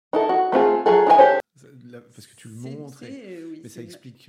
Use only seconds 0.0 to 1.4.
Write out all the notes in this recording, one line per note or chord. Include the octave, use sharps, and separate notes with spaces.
D#4 E4 A4
F#4
A3 C4 F4 G#4
F#3 F4 G#4 A4
D#4 E4 F#4 G#5
G4 A4 C5 C#5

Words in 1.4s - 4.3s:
Parce que tu le montres, mais ça explique.